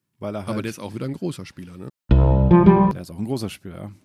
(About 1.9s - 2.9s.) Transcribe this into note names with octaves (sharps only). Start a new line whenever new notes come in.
C2
F3
G3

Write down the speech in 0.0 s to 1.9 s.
Weil er halt, Aber der ist auch wieder ein großer Spieler, ne?